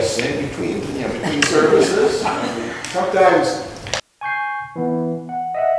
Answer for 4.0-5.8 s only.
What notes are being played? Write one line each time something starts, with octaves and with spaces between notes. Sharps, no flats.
G#5 C#6 G6 C7
E3 B3
F#5
D#5 E5 F#5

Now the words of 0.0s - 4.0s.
sinned between, you know, between services? Sometimes